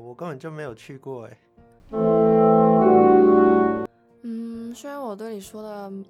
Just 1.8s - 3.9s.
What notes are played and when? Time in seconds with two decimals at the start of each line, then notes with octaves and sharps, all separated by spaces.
1.91 E3 A3 C4
2.78 A2 G3 D4 F#4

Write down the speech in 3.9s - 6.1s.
嗯，虽然我对你说的